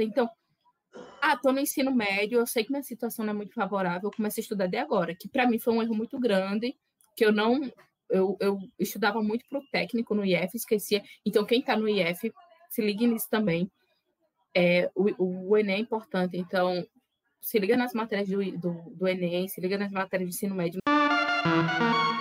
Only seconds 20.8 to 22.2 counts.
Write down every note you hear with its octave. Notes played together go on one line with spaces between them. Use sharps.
D4
F5
F5
E3
F#5
A#3
C#6